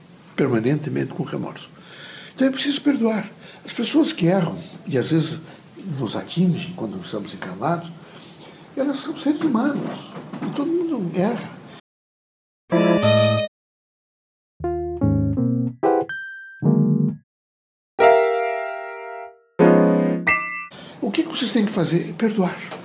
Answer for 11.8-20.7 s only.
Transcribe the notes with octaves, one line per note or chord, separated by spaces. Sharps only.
F3 G#3 E4 D5
A2 D#5 D#6
D#2 F4
D#2 G#2 C#4
B2 A#3 C4
E4 G4 G#4 B4 C5 F#5
G6
D3 D#3 F#3 G#3 A#3
G4 A#4 E5 F5
F3 G#3 B3 C#4 D#4 F4
D6 B6 C7 E7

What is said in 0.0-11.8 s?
permanentemente com remorso. Então é preciso perdoar. As pessoas que erram, e às vezes nos atinge quando estamos encarnados, elas são seres humanos. E todo mundo erra.